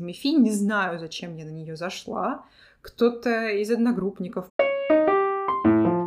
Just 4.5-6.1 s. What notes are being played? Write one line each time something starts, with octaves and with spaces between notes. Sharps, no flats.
C#5
D#4
G4
C6
A2
F3